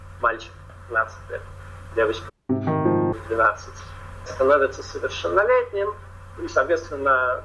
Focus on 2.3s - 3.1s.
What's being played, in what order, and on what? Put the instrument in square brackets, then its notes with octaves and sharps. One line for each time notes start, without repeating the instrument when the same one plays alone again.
[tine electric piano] G#2 [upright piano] C3
[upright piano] D#3
[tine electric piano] G#2 [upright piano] F3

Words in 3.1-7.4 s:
в 12, становится совершеннолетним и, соответственно,